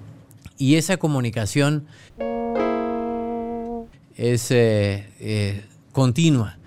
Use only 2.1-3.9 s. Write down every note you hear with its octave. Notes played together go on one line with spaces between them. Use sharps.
A#3 C#5
E4 G#4 C5